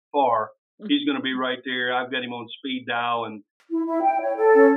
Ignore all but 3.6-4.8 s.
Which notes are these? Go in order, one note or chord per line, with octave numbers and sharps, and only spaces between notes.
E4
E4
G5
C#5
A4
C#4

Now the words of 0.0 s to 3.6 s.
Far, mm. he's going to be right there. I've got him on speed dial, and